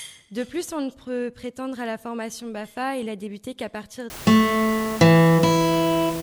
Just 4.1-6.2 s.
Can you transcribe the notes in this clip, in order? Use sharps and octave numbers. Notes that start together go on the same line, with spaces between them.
A3
E3
E4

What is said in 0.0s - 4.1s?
De plus, on ne peut prétendre à la formation BAFA et la débuter qu'à partir